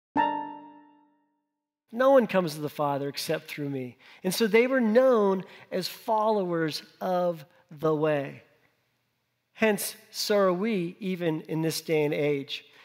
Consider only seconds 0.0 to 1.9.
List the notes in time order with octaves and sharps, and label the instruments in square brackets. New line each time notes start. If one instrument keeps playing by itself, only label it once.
[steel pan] D4 A5 A#5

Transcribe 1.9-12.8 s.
No one comes to the Father except through me. And so they were known as followers of the way. Hence, so are we even in this day and age.